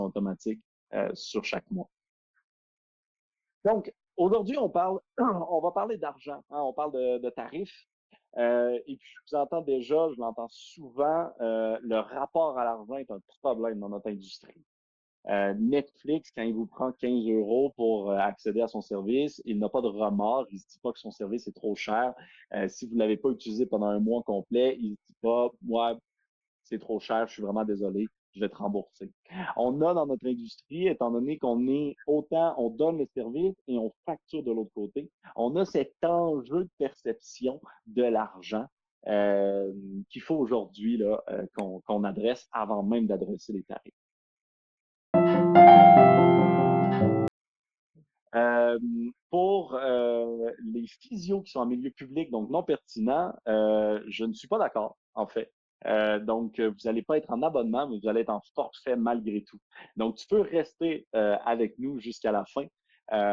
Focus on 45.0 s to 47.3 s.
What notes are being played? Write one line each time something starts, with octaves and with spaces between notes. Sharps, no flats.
F3 E5
F3
F3 F5
G5
F3 F5
C3 E5
F3
F3
C3
G3
A2